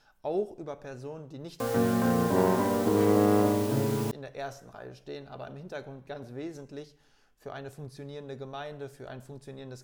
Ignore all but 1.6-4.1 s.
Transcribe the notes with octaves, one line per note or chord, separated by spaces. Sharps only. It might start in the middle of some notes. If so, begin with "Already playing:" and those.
Already playing: A#2 C4
F#2 A#2
F2 C4
F#2 G3
G2 G3
G#2 A#3
D4
D4
A2 C#3